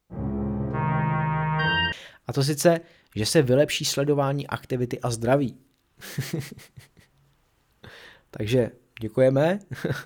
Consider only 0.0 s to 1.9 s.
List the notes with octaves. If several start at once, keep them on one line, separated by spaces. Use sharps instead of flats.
C#2 A2 C3
D#3
F2 E3 A#5 G6